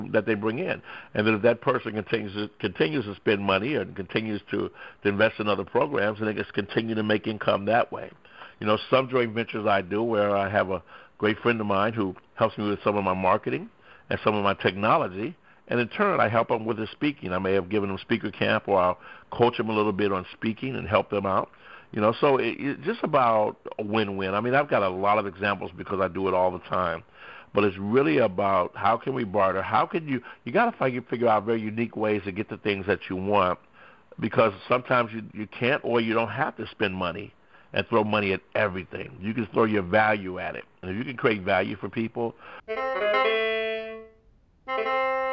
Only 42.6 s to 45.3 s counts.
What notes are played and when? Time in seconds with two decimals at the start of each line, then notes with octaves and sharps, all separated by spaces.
42.68 A3
42.76 C4
42.95 F#3
43.00 G#3
43.14 C4
43.24 A3
44.68 C4
44.77 A3
44.85 C4